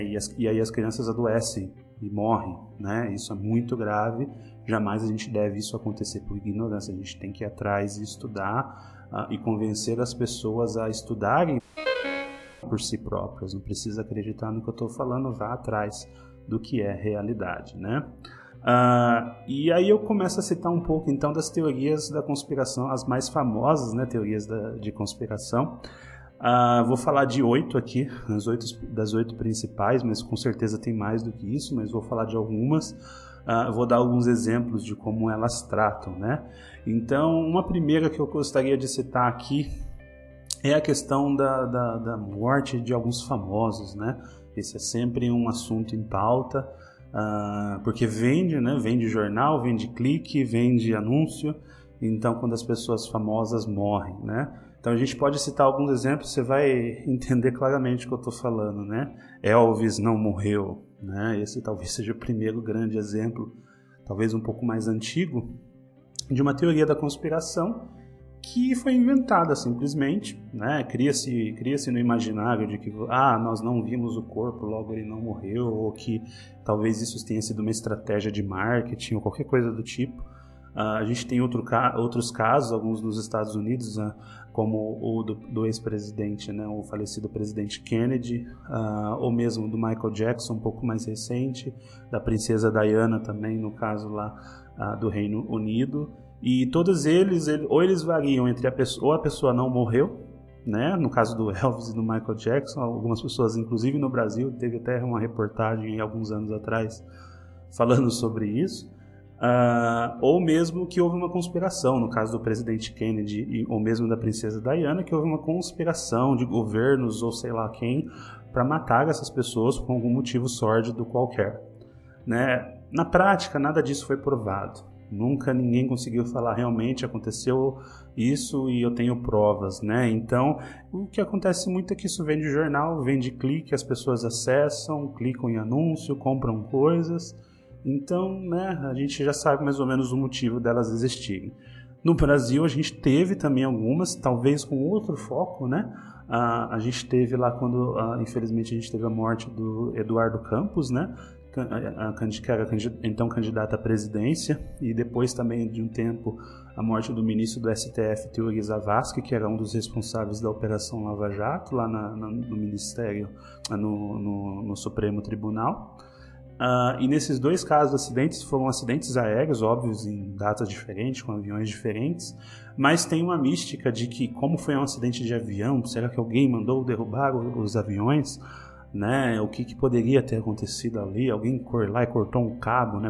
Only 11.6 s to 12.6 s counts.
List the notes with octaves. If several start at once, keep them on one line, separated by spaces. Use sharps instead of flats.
D#4
C5
B4
C#4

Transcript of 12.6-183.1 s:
por si próprias. Não precisa acreditar no que eu estou falando, vá atrás do que é realidade, né? Uh, e aí eu começo a citar um pouco então das teorias da conspiração, as mais famosas, né, teorias da, de conspiração. Uh, vou falar de oito aqui, das oito, das oito principais, mas com certeza tem mais do que isso, mas vou falar de algumas. Uh, vou dar alguns exemplos de como elas tratam, né? Então, uma primeira que eu gostaria de citar aqui é a questão da, da, da morte de alguns famosos, né? Esse é sempre um assunto em pauta. Uh, porque vende, né? Vende jornal, vende clique, vende anúncio. Então, quando as pessoas famosas morrem, né? Então, a gente pode citar alguns exemplos, você vai entender claramente o que eu estou falando, né? Elvis não morreu, né? Esse talvez seja o primeiro grande exemplo, talvez um pouco mais antigo, de uma teoria da conspiração que foi inventada simplesmente, né? Cria-se cria-se no imaginário de que ah, nós não vimos o corpo, logo ele não morreu, ou que talvez isso tenha sido uma estratégia de marketing ou qualquer coisa do tipo. Uh, a gente tem outro, outros casos, alguns nos Estados Unidos, uh, como o do, do ex-presidente, né, o falecido presidente Kennedy, uh, ou mesmo do Michael Jackson, um pouco mais recente, da princesa Diana também, no caso lá do Reino Unido. E todos eles, ou eles variam entre a pessoa, ou a pessoa não morreu, né? No caso do Elvis e do Michael Jackson, algumas pessoas, inclusive no Brasil, teve até uma reportagem alguns anos atrás falando sobre isso. Uh, ou mesmo que houve uma conspiração, no caso do presidente Kennedy ou mesmo da princesa Diana, que houve uma conspiração de governos ou sei lá quem para matar essas pessoas por algum motivo sórdido qualquer. Né? Na prática, nada disso foi provado. Nunca ninguém conseguiu falar realmente aconteceu isso e eu tenho provas, né? Então, o que acontece muito é que isso vem de jornal, vem de clique, as pessoas acessam, clicam em anúncio, compram coisas. Então, né, a gente já sabe mais ou menos o motivo delas existirem. No Brasil, a gente teve também algumas, talvez com outro foco, né? a gente teve lá quando, infelizmente, a gente teve a morte do Eduardo Campos, né? Que era então candidata à presidência, e depois também de um tempo a morte do ministro do STF, Teori Zavascki, que era um dos responsáveis da Operação Lava Jato, lá na, na, no Ministério, no, no, no Supremo Tribunal. Uh, e nesses dois casos, acidentes foram acidentes aéreos, óbvios, em datas diferentes, com aviões diferentes, mas tem uma mística de que, como foi um acidente de avião, será que alguém mandou derrubar os aviões? Né? O que, que poderia ter acontecido ali? Alguém foi lá e cortou um cabo, né?